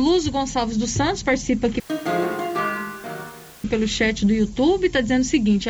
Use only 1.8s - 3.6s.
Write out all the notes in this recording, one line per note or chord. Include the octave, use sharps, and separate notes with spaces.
D#4
A2 F3 G#3 F4
F#4
F4
A2 F3 G#3 G4
D#3 F#3 A#3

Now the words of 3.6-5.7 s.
pelo chat do YouTube e está dizendo o seguinte: